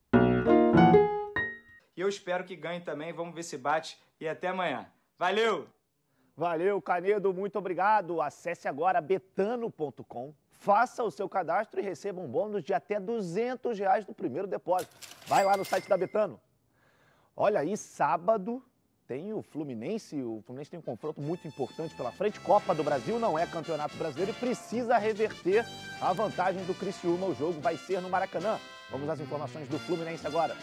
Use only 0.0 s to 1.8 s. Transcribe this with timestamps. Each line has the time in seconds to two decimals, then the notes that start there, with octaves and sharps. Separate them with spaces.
0.13 B1
0.45 A#3 D#4 F4
0.73 A#1 E3 F3 F#5
0.93 G#4
1.36 A#6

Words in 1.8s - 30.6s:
e eu espero que ganhe também. Vamos ver se bate e até amanhã. Valeu! Valeu, Canedo, muito obrigado. Acesse agora betano.com, faça o seu cadastro e receba um bônus de até 200 reais no primeiro depósito. Vai lá no site da Betano. Olha aí, sábado tem o Fluminense. O Fluminense tem um confronto muito importante pela frente. Copa do Brasil não é campeonato brasileiro e precisa reverter a vantagem do Criciúma. O jogo vai ser no Maracanã. Vamos às informações do Fluminense agora.